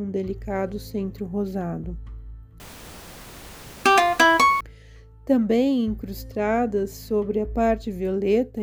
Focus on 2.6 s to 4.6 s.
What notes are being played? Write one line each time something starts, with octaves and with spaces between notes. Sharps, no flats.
G4
F4
E4
C#6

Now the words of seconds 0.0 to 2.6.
um delicado centro rosado.